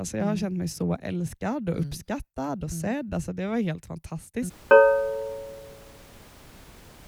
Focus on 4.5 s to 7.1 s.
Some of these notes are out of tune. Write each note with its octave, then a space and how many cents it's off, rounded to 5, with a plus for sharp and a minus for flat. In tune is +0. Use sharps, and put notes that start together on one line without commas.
A4 +0 C#5 +0 A#5 -20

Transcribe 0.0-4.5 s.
Så jag har Mm. känt mig så älskad och Mm. uppskattad och Mm. sedd. Alltså, det var helt fantastiskt.